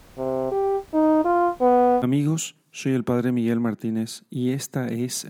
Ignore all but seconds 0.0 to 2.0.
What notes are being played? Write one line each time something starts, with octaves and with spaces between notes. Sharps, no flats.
C3
G4
D#4
F4
B3